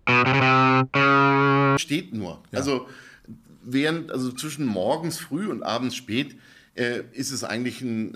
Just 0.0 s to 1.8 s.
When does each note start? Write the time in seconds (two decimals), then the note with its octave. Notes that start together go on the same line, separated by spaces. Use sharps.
0.09 B2
0.26 C3
0.34 C#3
0.41 C3
0.95 C#3